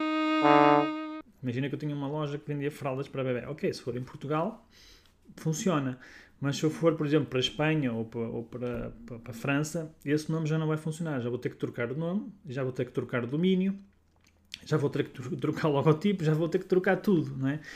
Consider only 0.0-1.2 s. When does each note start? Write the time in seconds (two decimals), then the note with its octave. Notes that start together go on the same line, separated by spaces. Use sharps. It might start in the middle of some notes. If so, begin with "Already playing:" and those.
Already playing: D#4
0.43 D3